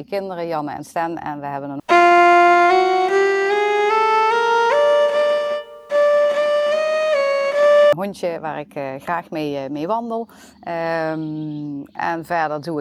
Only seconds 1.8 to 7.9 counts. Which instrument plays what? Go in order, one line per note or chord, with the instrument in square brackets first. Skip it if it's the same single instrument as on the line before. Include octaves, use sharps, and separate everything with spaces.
[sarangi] F4
F#4
G4
G#4
A4
A#4
D5
D5
D5
D5
D#5
C#5
D5